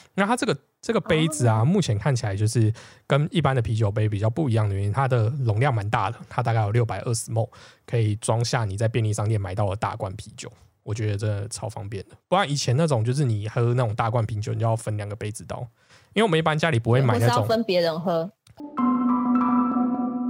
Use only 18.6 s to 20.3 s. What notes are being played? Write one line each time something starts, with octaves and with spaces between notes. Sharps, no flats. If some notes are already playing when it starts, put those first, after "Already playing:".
Already playing: D4
B3 C6 E6
B3
B5 D6
B3
E6
B5 D6
B3
B3
B3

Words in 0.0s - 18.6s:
那它这个。这个杯子啊，目前看起来就是 跟一般的啤酒杯比较不一样的原因，它的容量蛮大的，它大概有六百二十 ml，可以装下你在便利商店买到的大罐啤酒。我觉得这超方便的，不然以前那种就是你喝那种大罐啤酒，你就要分两个杯子倒，因为我们一般家里不会买那种分别人喝。